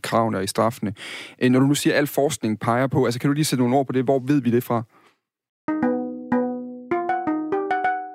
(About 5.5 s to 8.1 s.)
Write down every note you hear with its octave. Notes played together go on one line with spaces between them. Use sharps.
D#4
B3
B3
F4
F#5
D#4
G4
F#5
F#5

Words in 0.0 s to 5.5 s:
kravene og i straffene. Når du nu siger, at al forskning peger på, altså kan du lige sætte nogle ord på det, hvor ved vi det fra?